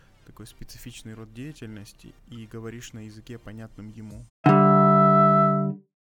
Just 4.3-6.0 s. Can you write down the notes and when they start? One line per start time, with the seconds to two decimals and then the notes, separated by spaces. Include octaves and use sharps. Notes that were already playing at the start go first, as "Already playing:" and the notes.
4.46 D3 G3 E5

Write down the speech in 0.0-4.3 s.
такой специфичный род деятельности и говоришь на языке, понятном ему.